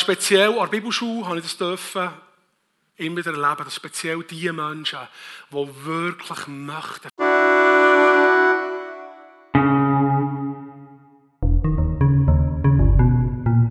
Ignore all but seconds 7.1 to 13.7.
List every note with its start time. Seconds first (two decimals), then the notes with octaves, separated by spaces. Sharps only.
7.20 D4 E4 F#4
9.55 C#3
11.43 E1
11.64 D#3
11.78 D#2
12.01 C#3
12.28 D#2
12.64 C#3
12.79 G1
12.99 B2
13.46 A#2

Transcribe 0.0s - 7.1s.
speziell an der Bibelschule, habe ich das dürfen, immer wieder erleben, dass speziell die Menschen, die wirklich möchten